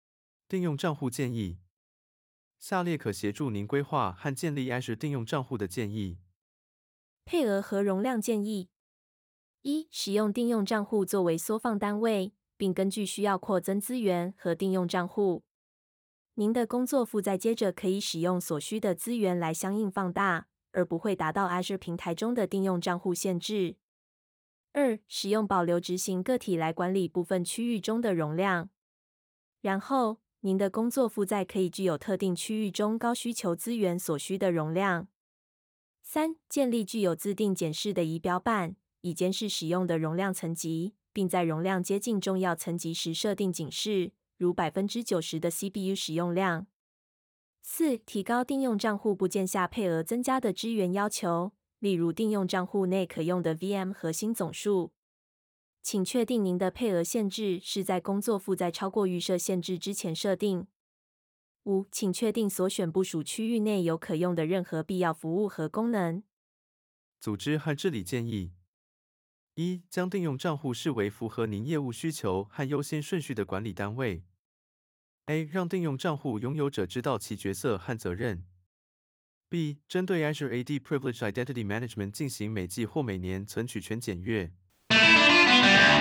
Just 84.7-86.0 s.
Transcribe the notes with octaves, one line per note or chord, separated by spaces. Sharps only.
A3
E4
D4
F4
B3
G3
D2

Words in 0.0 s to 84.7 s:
定用账户建议：下列可协助您规划和建立 Azure 定用账户的建议。配额和容量建议：一、使用定用账户作为缩放单位，并根据需要扩增资源和定用账户。您的工作负载接着可以使用所需的资源来相应放大，而不会达到 Azure 平台中的定用账户限制。二、使用保留执行个体来管理部分区域中的容量，然后您的工作负载可以具有特定区域中高需求资源所需的容量。三、建立具有自定检视的仪表板，以监视使用的容量层级，并在容量接近重要层级时设定警示，如百分之九十的 CPU 使用量。四、提高定用账户部件下配额增加的支援要求。例如，定用账户内可用的 VM 核心总数，请确定您的配额限制是在工作负载超过预设限制之前设定。五，请确定所选部署区域内有可用的任何必要服务和功能。组织和治理建议：一，将定用账户视为符合您业务需求和优先顺序的管理单位。A，让定用账户拥有者知道其角色和责任。B. 针对 Azure AD Privilege Identity Management 进行每季或每年存取权检阅，